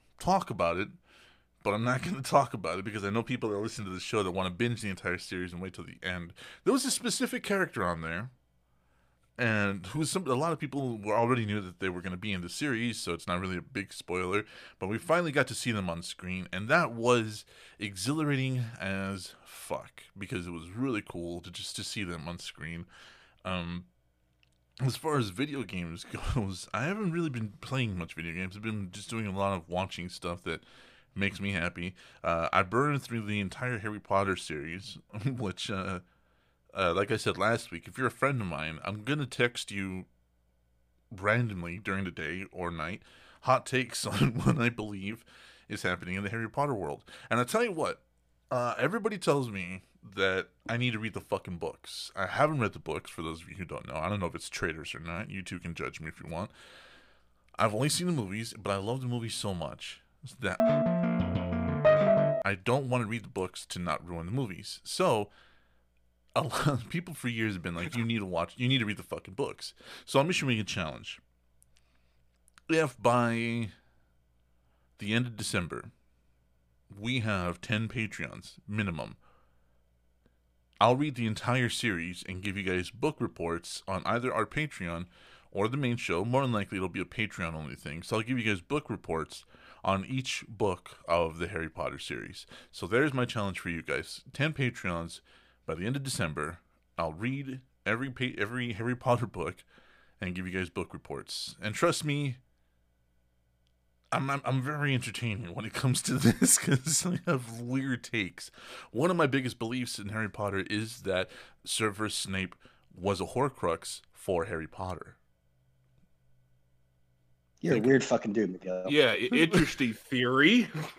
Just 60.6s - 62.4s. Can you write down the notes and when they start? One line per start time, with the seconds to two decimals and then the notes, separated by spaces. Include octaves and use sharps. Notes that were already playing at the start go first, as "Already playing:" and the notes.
Already playing: A#3 E5
60.69 D3
60.86 F3
61.03 A#3
61.19 F2
61.35 F2
61.52 A#3
61.68 D3
61.85 G2 D#5
62.01 G3
62.07 E5
62.17 D3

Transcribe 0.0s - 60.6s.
talk about it but i'm not going to talk about it because i know people that listen to the show that want to binge the entire series and wait till the end. There was a specific character on there and who was some a lot of people were already knew that they were going to be in the series so it's not really a big spoiler but we finally got to see them on screen and that was exhilarating as fuck because it was really cool to just to see them on screen. Um as far as video games goes i haven't really been playing much video games i've been just doing a lot of watching stuff that makes me happy uh, i burned through the entire harry potter series which uh uh, like I said last week, if you're a friend of mine, I'm gonna text you randomly during the day or night hot takes on what I believe is happening in the Harry Potter world. And I tell you what, uh, everybody tells me that I need to read the fucking books. I haven't read the books. For those of you who don't know, I don't know if it's traitors or not. You two can judge me if you want. I've only seen the movies, but I love the movies so much that